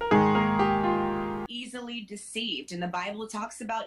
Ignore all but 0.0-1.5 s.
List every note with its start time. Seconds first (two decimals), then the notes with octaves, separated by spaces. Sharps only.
0.01 A#4
0.11 G#2 D#3 G#3 G#4
0.35 A#3 A#4
0.59 G4
0.83 F4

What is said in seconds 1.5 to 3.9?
easily deceived. And the Bible talks about